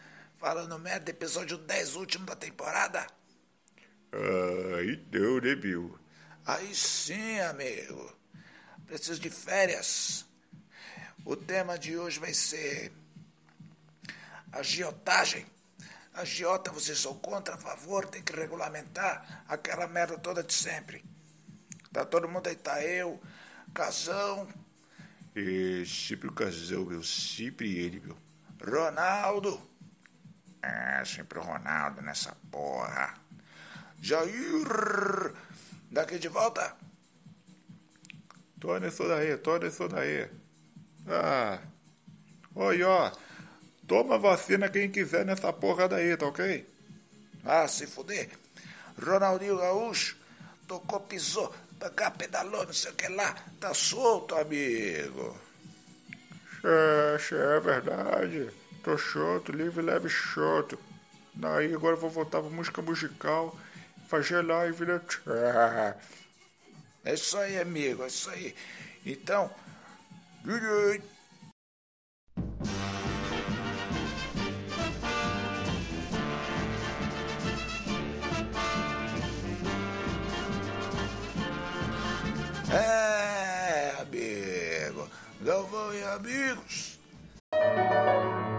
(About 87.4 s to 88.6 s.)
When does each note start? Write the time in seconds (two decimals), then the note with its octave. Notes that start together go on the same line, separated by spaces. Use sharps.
87.53 D#5
87.61 A2 D5
87.76 F#3 F#4 F#5
87.91 A2 D5
88.07 A2 C#5
88.22 F#3
88.36 A2